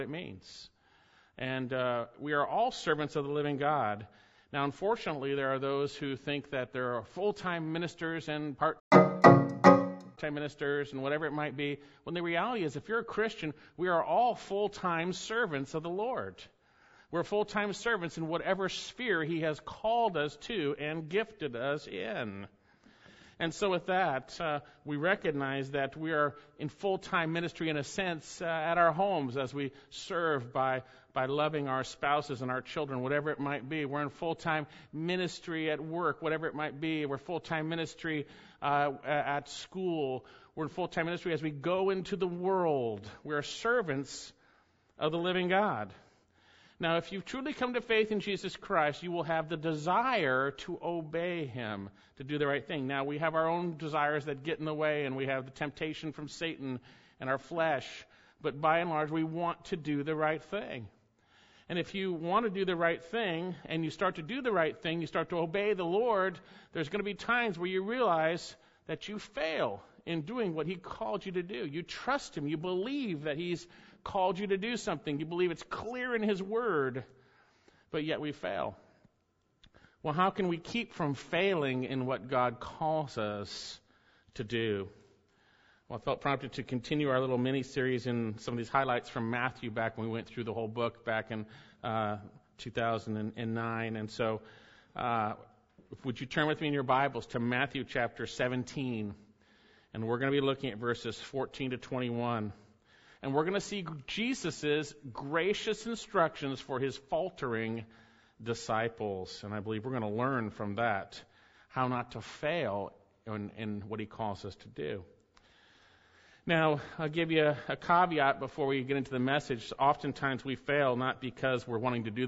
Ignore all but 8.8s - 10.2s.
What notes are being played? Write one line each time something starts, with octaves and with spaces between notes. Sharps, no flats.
D#3 F#3 D4
A#2 C#3 F3 C#4 E4
F#3 C#4 G#4 C5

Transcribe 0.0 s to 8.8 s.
it means. And uh, we are all servants of the living God. Now, unfortunately, there are those who think that there are full time ministers and part